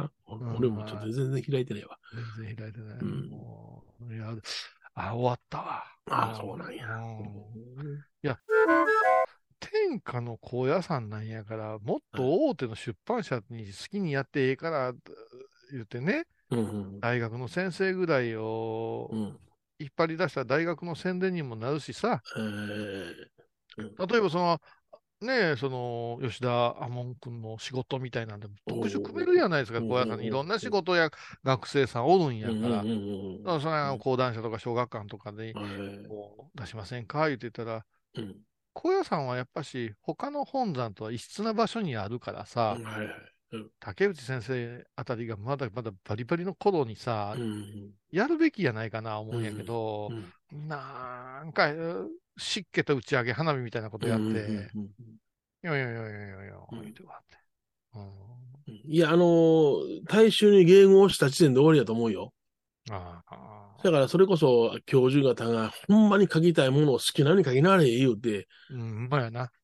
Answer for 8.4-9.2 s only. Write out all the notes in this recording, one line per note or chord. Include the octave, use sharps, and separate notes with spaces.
A4 B4 F6 G6
D4 E4 C6 F#6
A4 E6 G#6
C5 E5 F#5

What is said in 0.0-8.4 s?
ん俺もちょっと全然開いてないわ。全然開いてない。うんいや、あ、終わったわ。ああ、そうなんや。うん